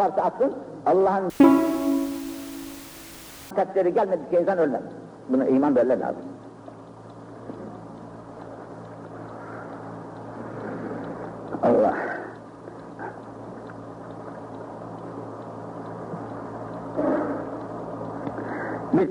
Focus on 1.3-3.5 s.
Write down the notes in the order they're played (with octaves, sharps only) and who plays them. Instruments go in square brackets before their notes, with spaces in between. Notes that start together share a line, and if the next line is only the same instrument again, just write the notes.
[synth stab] C#4 E4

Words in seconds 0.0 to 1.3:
varsa atsın, Allah'ın